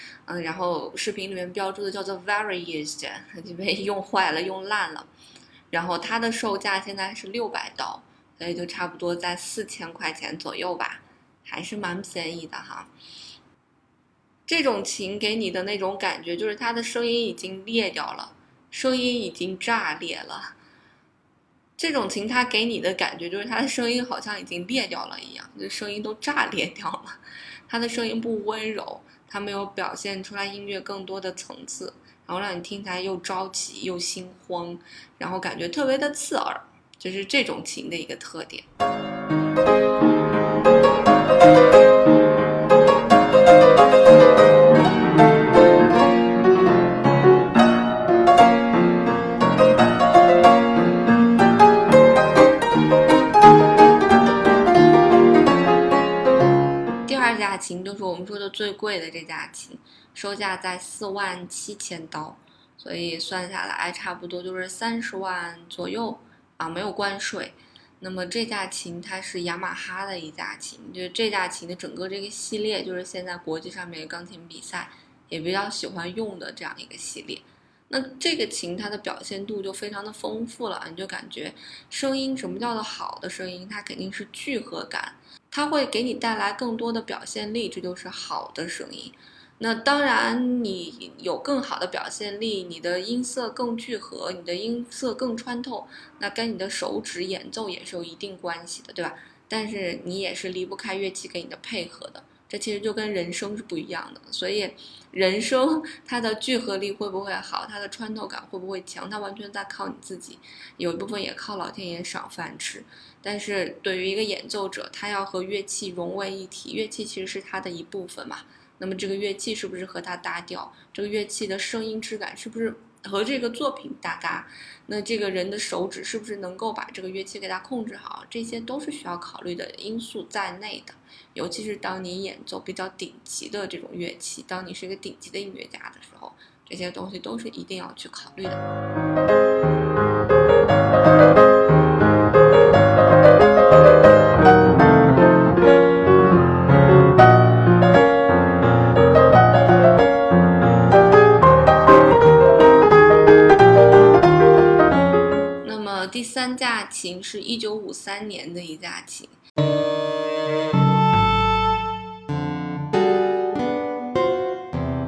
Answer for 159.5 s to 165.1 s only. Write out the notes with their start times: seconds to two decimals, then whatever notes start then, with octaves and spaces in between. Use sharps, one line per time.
159.58 D3 D#3 D5
160.73 C#3 F#3 A4
161.13 G#1
162.29 F2 D3
162.93 G3 F#4 G#4 A4
163.55 B3 D4
164.15 F4 F#4 C5
164.73 E2 C3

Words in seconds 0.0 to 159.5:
嗯，然后视频里面标注的叫做 very used，就被用坏了、用烂了。然后它的售价现在是六百刀。所以就差不多在四千块钱左右吧，还是蛮便宜的哈。这种琴给你的那种感觉，就是它的声音已经裂掉了，声音已经炸裂了。这种琴它给你的感觉，就是它的声音好像已经裂掉了一样，就声音都炸裂掉了。它的声音不温柔，它没有表现出来音乐更多的层次，然后让你听起来又着急又心慌，然后感觉特别的刺耳。就是这种琴的一个特点。琴就是我们说的最贵的这架琴，售价在四万七千刀，所以算下来差不多就是三十万左右。啊，没有关税。那么这架琴它是雅马哈的一架琴，就是这架琴的整个这个系列，就是现在国际上面钢琴比赛也比较喜欢用的这样一个系列。那这个琴它的表现度就非常的丰富了，你就感觉声音什么叫做好的声音？它肯定是聚合感，它会给你带来更多的表现力，这就是好的声音。那当然，你有更好的表现力，你的音色更聚合，你的音色更穿透，那跟你的手指演奏也是有一定关系的，对吧？但是你也是离不开乐器给你的配合的，这其实就跟人声是不一样的。所以，人声它的聚合力会不会好，它的穿透感会不会强，它完全在靠你自己，有一部分也靠老天爷赏饭吃。但是对于一个演奏者，他要和乐器融为一体，乐器其实是他的一部分嘛。那么这个乐器是不是和它搭调？这个乐器的声音质感是不是和这个作品搭嘎？那这个人的手指是不是能够把这个乐器给它控制好？这些都是需要考虑的因素在内的。尤其是当你演奏比较顶级的这种乐器，当你是一个顶级的音乐家的时候，这些东西都是一定要去考虑的。三架琴是一九五三年的一架琴，